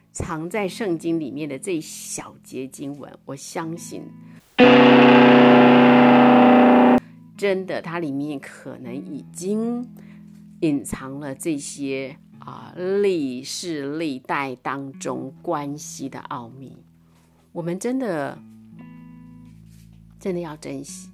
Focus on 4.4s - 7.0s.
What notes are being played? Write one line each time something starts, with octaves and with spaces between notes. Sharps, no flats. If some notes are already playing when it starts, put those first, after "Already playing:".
C#3 B3